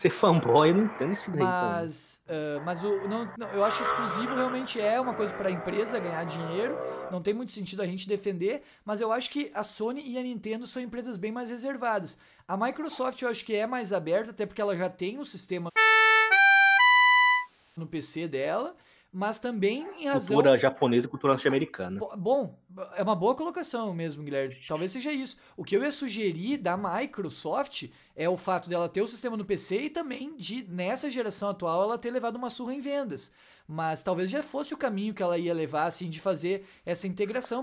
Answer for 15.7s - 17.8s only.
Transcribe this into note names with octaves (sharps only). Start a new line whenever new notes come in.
A4
G5
B5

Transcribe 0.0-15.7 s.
Ser fanboy, eu não entendo isso daí. Mas, uh, mas o, não, não, eu acho exclusivo realmente é uma coisa para a empresa ganhar dinheiro. Não tem muito sentido a gente defender. Mas eu acho que a Sony e a Nintendo são empresas bem mais reservadas. A Microsoft eu acho que é mais aberta, até porque ela já tem um sistema